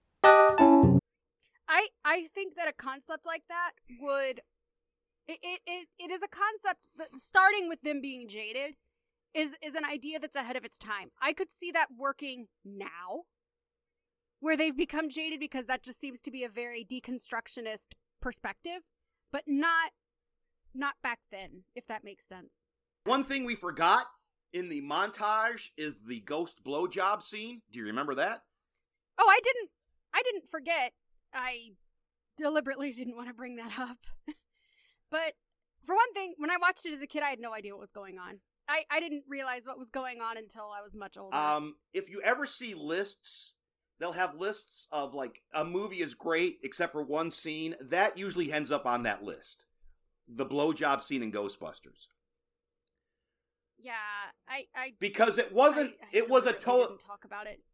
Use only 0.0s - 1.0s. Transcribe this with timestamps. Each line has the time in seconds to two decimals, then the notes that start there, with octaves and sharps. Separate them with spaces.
0.24 G4 D#5 A5 D#6 F#6
0.58 C#4 E4 A5
0.83 F#2 C3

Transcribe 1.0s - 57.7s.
I I think that a concept like that would it it, it, it is a concept that starting with them being jaded is is an idea that's ahead of its time. I could see that working now where they've become jaded because that just seems to be a very deconstructionist perspective, but not not back then, if that makes sense. One thing we forgot in the montage is the ghost blowjob scene. Do you remember that? Oh, I didn't I didn't forget. I deliberately didn't want to bring that up. but for one thing, when I watched it as a kid, I had no idea what was going on. I, I didn't realize what was going on until I was much older. Um, if you ever see lists, they'll have lists of like a movie is great except for one scene. That usually ends up on that list. The blowjob scene in Ghostbusters. yeah, I I Because it wasn't I- I it was a total talk about it.